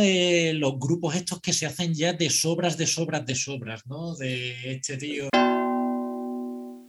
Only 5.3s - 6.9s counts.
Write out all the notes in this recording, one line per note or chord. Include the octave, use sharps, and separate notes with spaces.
B3 E4 F#4 D5 G5 C6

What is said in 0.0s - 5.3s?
Eh, los grupos estos que se hacen ya de sobras, de sobras, de sobras, ¿no? De este tío.